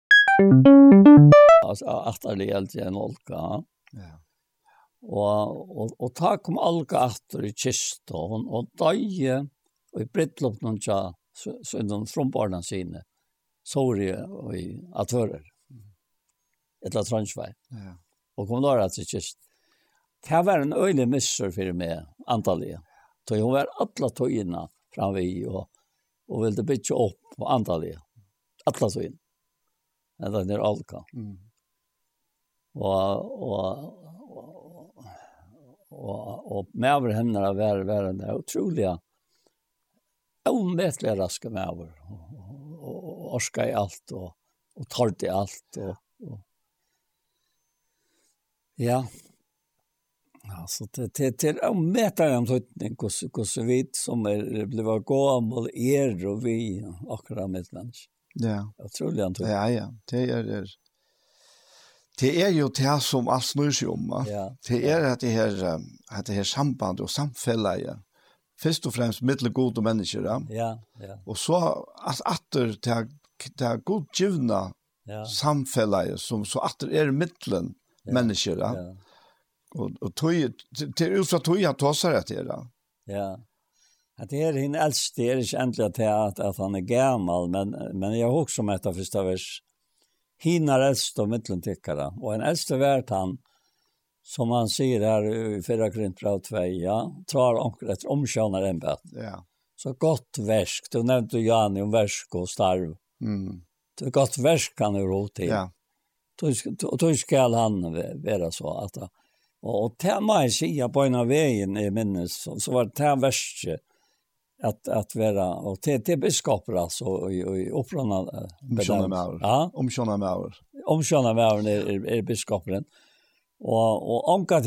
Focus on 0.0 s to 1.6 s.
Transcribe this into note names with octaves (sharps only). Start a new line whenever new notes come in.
G#6
G5
G3
C3
C#4
G3
D4
D3
D5
E5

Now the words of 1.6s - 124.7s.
alltså atterlig äldre än Olga. Ja. Och och och ta kom Olga åter i kist, og hun och döje och i bröllop någon tja så så någon från barnen sina. Sorry och i atører. Ett la transfer. Ja. Och kom då i kist. Det var en öjlig misser för meg, antagligen. Så hon var alla togina fram vi og, och ville byta opp på andra det. Alla så in. Det er när alka. Mm. Og og og og med over henne där var var den där otroliga omätliga raska med og, og orska i alt og og tar det alt og, og. ja Alltså det det det är mätare om så kus kus vid som är blev gammal er och vi akkurat med människa. Ja. Otroligt tror Ja ja, det är det. Det är ju det som allt snurrar sig om. Ja. Det är att det här att det här samband och samfälla ja. Först och främst mellan goda människor. Ja, ja. Och så att åter till det god givna ja. samfälla som så åter är mellan människor. Ja. ja Og, och tog er ut fra tog jag tåser det till det. Ja. At det er är en er ikke endelig til at, at han er gammel, men men jeg har også mätt etter første vers. Hinar äldst och mittlen tyckare og en eldste vært han som han sier her i förra Korinther 2 ja tar etter omkjønner en ämbet. Ja. Så godt versk, Du nämnde Jani om versk og starv. Mm. Det er godt versk han är ro til. Ja. Og Då skal han være så att Og det må jeg si på en av veien i minnes, så, så var det verst at, at være, og til, til biskoper altså, og, og, og opprørende. Omkjønne over. Ja. Omkjønne maver. Omkjønne over er, er, er biskoperen. Og, og omkant